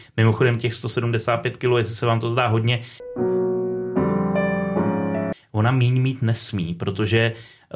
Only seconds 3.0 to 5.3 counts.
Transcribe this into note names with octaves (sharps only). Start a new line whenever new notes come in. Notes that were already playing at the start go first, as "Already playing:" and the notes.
Already playing: B4
B2 F#3 A#3
F2 D3 G3 C4
D5
G#2 F3 G#3 C#4
E5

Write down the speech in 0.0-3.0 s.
Mimochodem těch 175 kg, jestli se vám to zdá hodně,